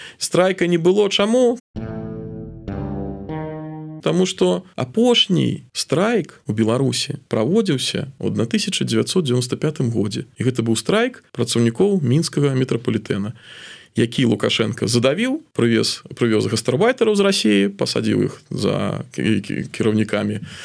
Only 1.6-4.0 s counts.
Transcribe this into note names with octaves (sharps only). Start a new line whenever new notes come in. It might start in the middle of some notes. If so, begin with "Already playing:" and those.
E1 A2
C#2 G2
D#3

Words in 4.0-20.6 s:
Тому что апошні страйк у беларусі праводзіўся у 1995 годзе. І гэта быў страйк працаўнікоў мінскага метрапалітэна. і які лукашенко задавіў прывез прывёз гастарбайтараў з рассіі пасадзіў іх за кіраўнікамі